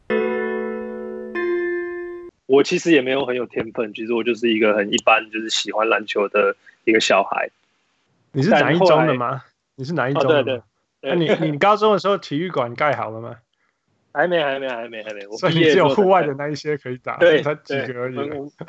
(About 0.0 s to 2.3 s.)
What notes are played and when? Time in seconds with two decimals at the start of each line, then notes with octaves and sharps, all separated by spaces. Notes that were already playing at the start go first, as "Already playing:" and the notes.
0.10 A3 F#4 A4 B4 A6
1.35 F4 A6 C7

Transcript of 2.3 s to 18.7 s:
我其实也没有很有天分，其实我就是一个很一般，就是喜欢篮球的一个小孩。你是哪一中的吗？你是哪一中的？哦？对对，那你你高中的时候体育馆盖好了吗？还没，还没，还没，还没。所以你只有户外的那一些可以打，对，才几个而已。